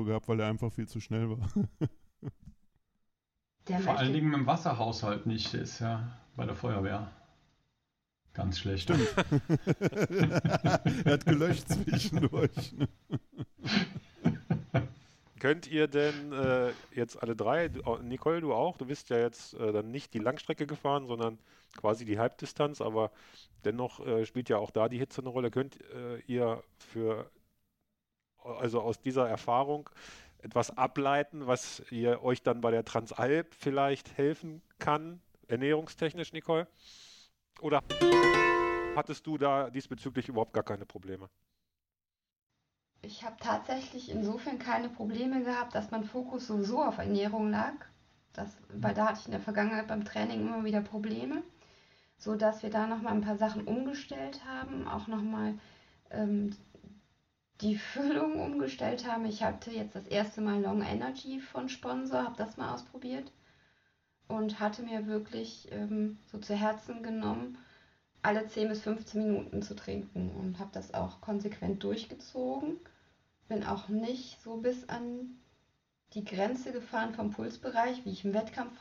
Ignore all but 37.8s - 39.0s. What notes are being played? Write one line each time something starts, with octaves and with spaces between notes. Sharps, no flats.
D5
F4
B4
B4
A4